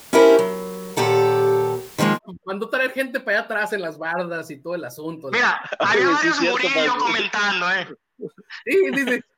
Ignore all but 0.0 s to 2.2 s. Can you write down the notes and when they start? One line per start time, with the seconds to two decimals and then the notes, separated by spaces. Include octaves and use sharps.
0.13 C#4 D4 E4 G4 A#4 C5
0.39 F#3
0.97 D#2 A#2 G4 A4 F#5
1.98 D#3 F3 F#3 G#3 A#3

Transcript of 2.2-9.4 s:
mandó traer gente para allá atrás en las bardas y todo el asunto. Mira, había varios Murillo comentando, ¿eh? Sí, dice,